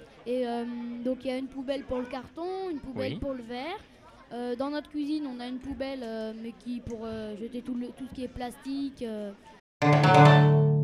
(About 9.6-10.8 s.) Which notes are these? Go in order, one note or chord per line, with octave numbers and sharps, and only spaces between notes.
D3
A2
F#3
D3
A3